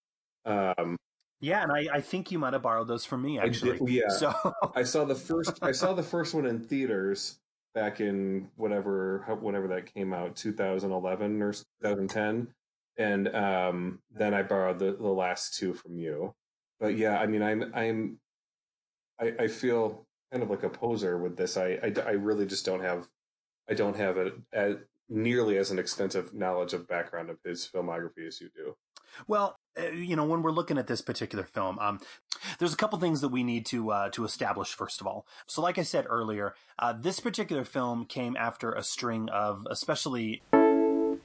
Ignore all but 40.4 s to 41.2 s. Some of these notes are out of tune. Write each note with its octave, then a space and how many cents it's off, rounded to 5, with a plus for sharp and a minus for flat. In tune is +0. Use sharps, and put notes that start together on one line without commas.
C#4 +0 E4 +0 A4 +0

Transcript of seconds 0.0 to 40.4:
Um, yeah, and I, I think you might have borrowed those from me. Actually, did, yeah. So I saw the first. I saw the first one in theaters, back in whatever whenever that came out 2011 or 2010 and um, then i borrowed the, the last two from you. But yeah i mean i'm i'm i, I feel kind of like a poser with this. I, I, I really just don't have i don't have a nearly as an extensive knowledge of background of his filmography as you do well uh, you know, when we're looking at this particular film, um, there's a couple things that we need to uh, to establish first of all. So, like I said earlier, uh, this particular film came after a string of especially